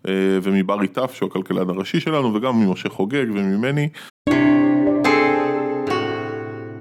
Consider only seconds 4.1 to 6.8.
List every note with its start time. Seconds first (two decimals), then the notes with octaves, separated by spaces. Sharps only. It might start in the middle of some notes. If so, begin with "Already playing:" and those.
4.27 C3 D4 E4 C#5
4.87 D5
5.04 C4 G#4 A4
5.87 A2 F#4